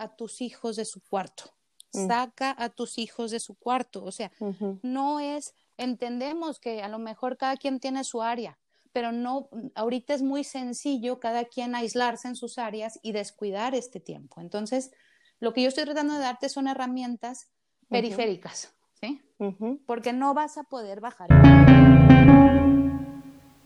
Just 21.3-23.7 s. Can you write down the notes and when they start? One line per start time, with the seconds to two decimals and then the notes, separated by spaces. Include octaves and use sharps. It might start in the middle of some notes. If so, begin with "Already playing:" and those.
Already playing: E1 E2 C#3
21.44 C#4
21.67 C4
22.10 C4
22.28 C#4